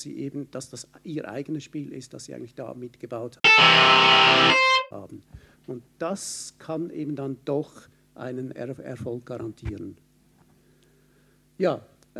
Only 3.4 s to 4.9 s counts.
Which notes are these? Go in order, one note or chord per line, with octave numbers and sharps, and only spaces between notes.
A4
C3 E3
C5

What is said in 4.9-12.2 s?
haben. Und das kann eben dann doch einen er Erfolg garantieren. Ja,